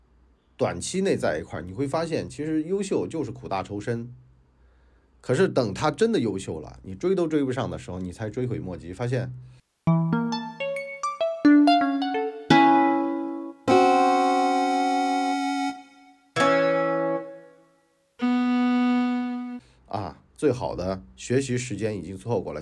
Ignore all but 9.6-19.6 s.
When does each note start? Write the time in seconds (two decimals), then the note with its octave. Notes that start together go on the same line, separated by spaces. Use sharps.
9.87 E3
10.13 A#3
10.32 A5
10.60 C#5
10.76 C#7
11.03 D6
11.21 E5
11.45 D4
11.67 F5
11.81 C#4
12.02 F#5
12.14 A4
12.50 C#4 E4 B4 G#5
13.68 C4 C#4 F#4 F#5
16.36 E3 C#4
18.20 B3